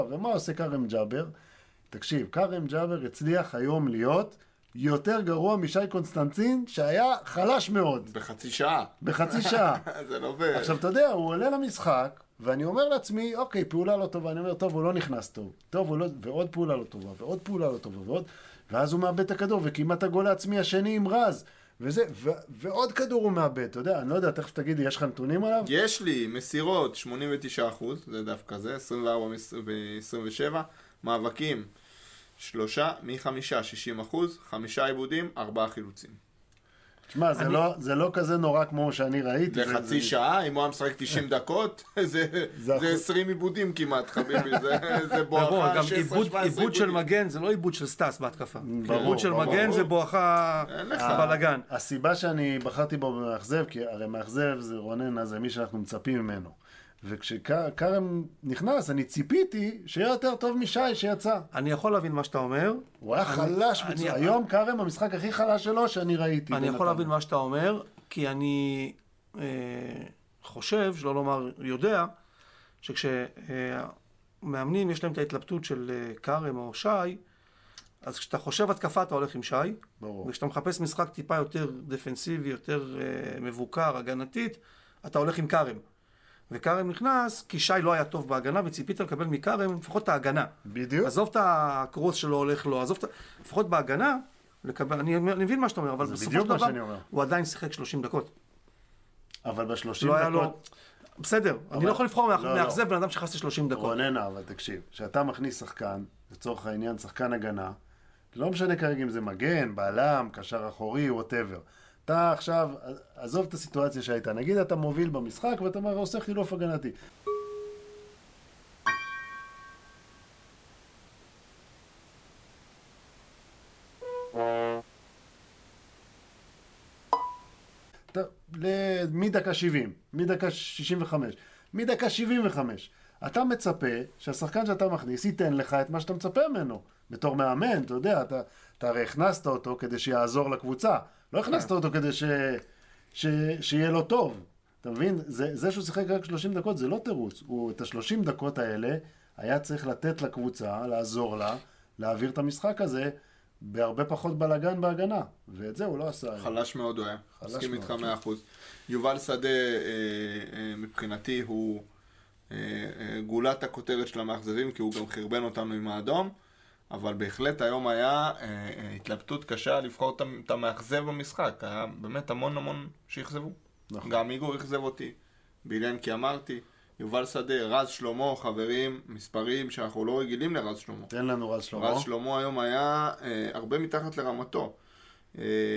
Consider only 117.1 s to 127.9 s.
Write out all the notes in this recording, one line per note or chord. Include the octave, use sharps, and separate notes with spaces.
G#4
C#6 G6 A#6 D7
B4
A#2
B5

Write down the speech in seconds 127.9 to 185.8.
אתה, מדקה 70, מדקה 65, מדקה 75. אתה מצפה שהשחקן שאתה מכניס ייתן לך את מה שאתה מצפה ממנו. בתור מאמן, אתה יודע, אתה, אתה הרי הכנסת אותו כדי שיעזור לקבוצה. לא הכנסת אותו כדי ש, ש, שיהיה לו טוב. אתה מבין? זה, זה שהוא שיחק רק 30 דקות זה לא תירוץ. הוא את ה-30 דקות האלה היה צריך לתת לקבוצה, לעזור לה, להעביר את המשחק הזה בהרבה פחות בלאגן בהגנה. ואת זה הוא לא עשה. חלש מאוד הוא היה, מסכים איתך מאוד. 100%. יובל שדה, אה, אה, מבחינתי, הוא אה, אה, גולת הכותרת של המאכזבים, כי הוא גם חרבן אותנו עם האדום, אבל בהחלט היום היה אה, אה, התלבטות קשה לבחור את המאכזב במשחק. היה באמת המון המון שאכזבו. נכון. גם איגור אכזב אותי, בילנקי אמרתי, יובל שדה, רז שלמה, חברים, מספרים שאנחנו לא רגילים לרז שלמה. תן לנו רז שלמה. רז שלמה היום היה אה, הרבה מתחת לרמתו. אה,